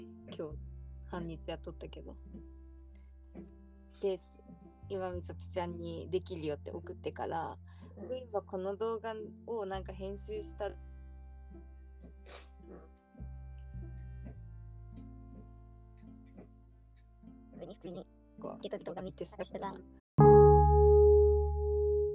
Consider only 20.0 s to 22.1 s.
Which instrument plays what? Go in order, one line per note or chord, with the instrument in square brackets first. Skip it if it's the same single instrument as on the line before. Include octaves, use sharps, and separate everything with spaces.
[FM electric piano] D2 G#4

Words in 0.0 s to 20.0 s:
今日半日やっとったけど。です今美里ちゃんにできるよって送ってから、そういえばこの動画をなんか編集したに普通にこゲトゲトが見て探したら